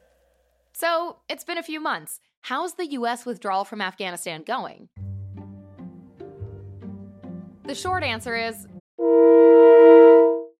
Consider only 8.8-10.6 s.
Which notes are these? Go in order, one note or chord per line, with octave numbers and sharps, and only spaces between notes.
E4 A#4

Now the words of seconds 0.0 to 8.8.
So, it's been a few months. How's the U.S. withdrawal from Afghanistan going? The short answer is